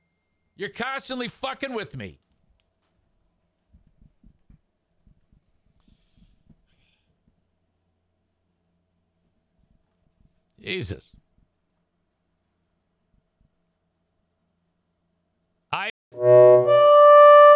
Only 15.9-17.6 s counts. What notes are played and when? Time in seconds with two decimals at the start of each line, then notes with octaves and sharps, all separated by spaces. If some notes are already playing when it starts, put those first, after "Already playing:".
16.14 B2
16.66 D5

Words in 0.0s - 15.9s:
You're constantly fucking with me. Jesus. I